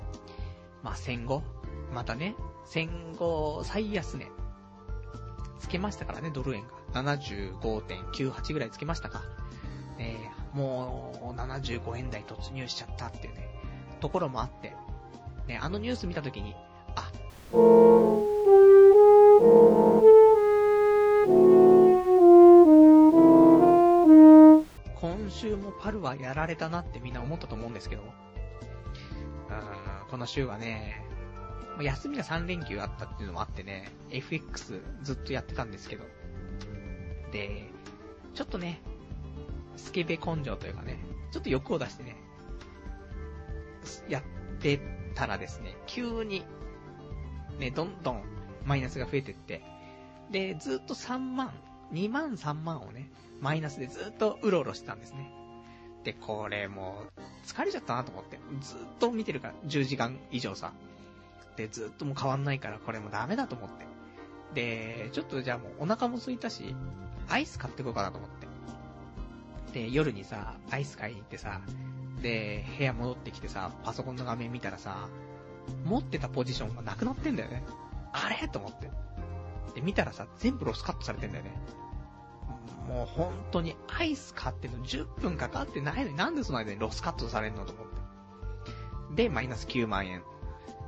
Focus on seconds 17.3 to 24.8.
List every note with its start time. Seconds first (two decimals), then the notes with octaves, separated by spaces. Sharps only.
17.53 A2 F3 A3 A#4
18.00 G#4
18.47 G4
18.93 G#4
19.39 G#2 F3 A3 A#4
19.71 A#4
20.02 A4
20.33 G#4
21.25 C3 E3 A3 F#4
22.19 F4
22.65 D#4
23.11 F2 C3 D#3 E4
23.58 F4
24.05 D#4